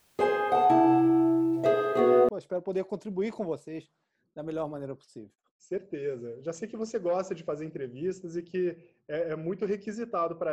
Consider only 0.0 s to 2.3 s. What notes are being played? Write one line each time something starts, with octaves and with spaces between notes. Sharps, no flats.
G#4 C5 G#5
F#5 A5
C3 E4 A5
G#4 C5 E5
B3 F#4 G#4